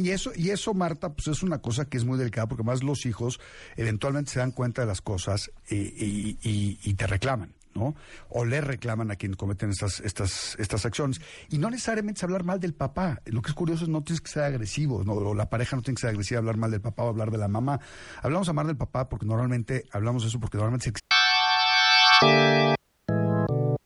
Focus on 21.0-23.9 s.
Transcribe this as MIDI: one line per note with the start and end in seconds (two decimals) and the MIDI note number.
21.11 22.22 78
21.11 22.22 81
21.11 22.22 85
21.11 22.22 86
21.11 22.22 88
21.11 22.22 91
22.22 22.75 50
22.22 22.75 58
22.22 22.75 67
22.22 22.75 76
22.22 22.75 80
22.22 22.75 86
23.09 23.46 45
23.09 23.46 52
23.09 23.46 56
23.49 23.76 47
23.49 23.76 50